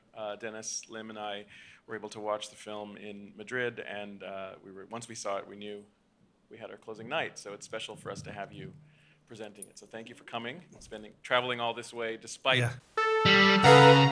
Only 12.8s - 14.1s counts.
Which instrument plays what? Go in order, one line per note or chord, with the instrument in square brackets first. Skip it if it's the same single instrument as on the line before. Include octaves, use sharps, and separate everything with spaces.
[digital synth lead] A4
[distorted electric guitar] G3
[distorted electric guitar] C#3 [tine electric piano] A4 F5 F#5 [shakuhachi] B4 [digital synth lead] A#5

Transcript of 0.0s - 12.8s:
Uh, Dennis, Lim, and I were able to watch the film in Madrid, and uh, we were once we saw it, we knew we had our closing night. So it's special for us to have you presenting it. So thank you for coming, spending traveling all this way despite Yeah.